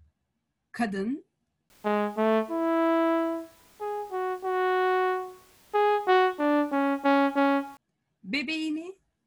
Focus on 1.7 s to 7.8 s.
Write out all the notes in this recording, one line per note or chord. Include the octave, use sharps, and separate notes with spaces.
G#3
A3
E4
G#4
F#4
F#4
G#4
F#4
D4
C#4
C#4
C#4